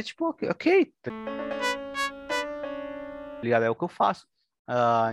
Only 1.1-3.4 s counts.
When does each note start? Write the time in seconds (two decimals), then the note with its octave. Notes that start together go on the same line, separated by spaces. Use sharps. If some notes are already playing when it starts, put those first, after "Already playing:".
Already playing: A3
1.27 C#4
1.39 D4
1.51 C#4
1.62 B4
1.96 C#5
2.30 D4 B4
2.63 C#4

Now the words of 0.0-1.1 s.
é tipo, ok, tá